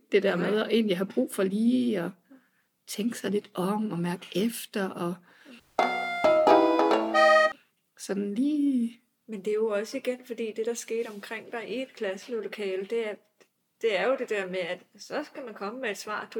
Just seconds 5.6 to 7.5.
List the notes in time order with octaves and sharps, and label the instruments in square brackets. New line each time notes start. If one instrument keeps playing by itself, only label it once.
[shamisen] F#3 B3 [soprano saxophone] F5
[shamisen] E4 [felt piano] D#5
[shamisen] D#4 G4 G#4 [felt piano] E4 F5 [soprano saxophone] B4
[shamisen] C#3
A3 C#5
[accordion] D#5 [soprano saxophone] G5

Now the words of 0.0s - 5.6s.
Det der med at egentlig have brug for lige at tænke sig lidt om og mærke efter og